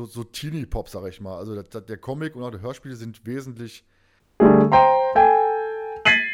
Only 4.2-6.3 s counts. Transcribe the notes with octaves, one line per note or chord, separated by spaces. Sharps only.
D3 G3 A3 G#4
C5 G5 A#5 C6
A4 G5 G#5
G#6 A6 B6 C7 D#7 F#7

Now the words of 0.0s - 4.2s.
so Teenie-Pop, sag ich mal. Also das, der Comic und auch die Hörspiele sind wesentlich